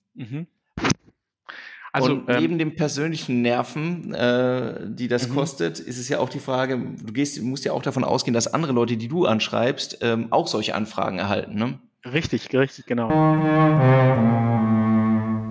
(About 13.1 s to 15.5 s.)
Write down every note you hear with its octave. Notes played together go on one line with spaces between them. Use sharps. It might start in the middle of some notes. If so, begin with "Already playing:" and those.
Already playing: D#3
D#3
C3
A#2
A2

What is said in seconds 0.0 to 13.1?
Mhm. Also und ähm, neben dem persönlichen Nerven, äh, die das mhm. kostet, ist es ja auch die Frage, du gehst, musst ja auch davon ausgehen, dass andere Leute, die du anschreibst, ähm, auch solche Anfragen erhalten, ne? Richtig, richtig, genau.